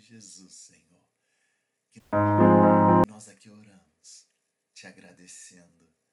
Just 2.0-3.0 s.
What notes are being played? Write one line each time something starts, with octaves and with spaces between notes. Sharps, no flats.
G#2
F3 G#3 C4
G#2
F3 C4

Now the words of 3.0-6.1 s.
nós aqui oramos, te agradecendo